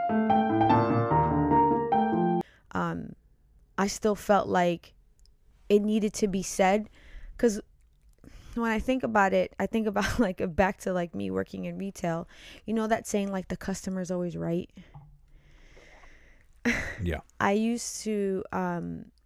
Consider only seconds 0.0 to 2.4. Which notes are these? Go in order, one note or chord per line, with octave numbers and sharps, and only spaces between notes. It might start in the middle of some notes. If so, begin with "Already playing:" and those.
Already playing: F5
A3
A3 G5
A2
G5
A#2 A5
A#2
D#2 A#5
D3
A#3 A#5
A#3
A3 G5
F3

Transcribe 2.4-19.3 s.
um, I still felt like it needed to be said because when I think about it, I think about like back to like me working in retail. You know that saying like the customer's always right. Yeah. I used to um